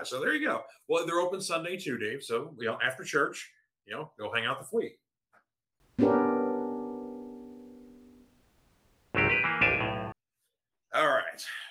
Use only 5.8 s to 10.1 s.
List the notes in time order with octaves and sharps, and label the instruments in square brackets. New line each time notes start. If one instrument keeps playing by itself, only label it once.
[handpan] B3 C#4 D4 G4 A#4 B4
[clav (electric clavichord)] G#1 C#2 F#3 C4 G4
G4 B4
E3 A#3
A1 D#2 D4 G4 G#5 A5
B1 A2